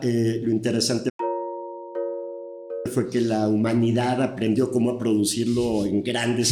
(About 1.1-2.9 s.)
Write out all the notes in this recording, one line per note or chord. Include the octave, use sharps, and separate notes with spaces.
F4 A#4 C#5 A#5
F4 A#4 C#5
A#4 C#5